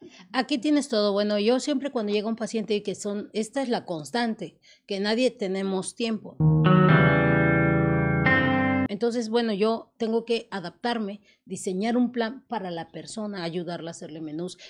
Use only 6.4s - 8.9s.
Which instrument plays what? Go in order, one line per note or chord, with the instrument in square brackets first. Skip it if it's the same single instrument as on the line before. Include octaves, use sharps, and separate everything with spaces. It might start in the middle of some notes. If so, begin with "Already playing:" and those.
Already playing: [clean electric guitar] D#2 D#3
F#3
E2 C#3 E3 G3
G2 D3 C4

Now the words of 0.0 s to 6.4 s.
Aquí tienes todo. Bueno, yo siempre cuando llega un paciente que son, esta es la constante, que nadie tenemos tiempo.